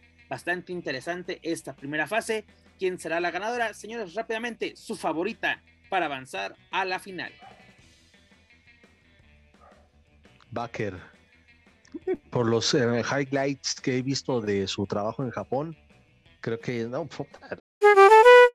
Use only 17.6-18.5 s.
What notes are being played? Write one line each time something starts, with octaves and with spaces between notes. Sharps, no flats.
G#4
G4
A4
B4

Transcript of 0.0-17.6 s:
Bastante interesante esta primera fase. ¿Quién será la ganadora? Señores, rápidamente, su favorita para avanzar a la final. Baker. Por los eh, highlights que he visto de su trabajo en Japón, creo que no,